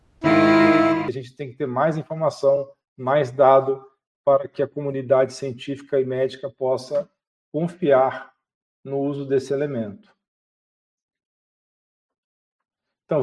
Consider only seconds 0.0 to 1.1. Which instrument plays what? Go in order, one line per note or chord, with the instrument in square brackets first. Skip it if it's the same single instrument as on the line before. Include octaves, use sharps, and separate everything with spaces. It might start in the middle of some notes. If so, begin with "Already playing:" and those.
[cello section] G#2 D#3 F4 [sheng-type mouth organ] E4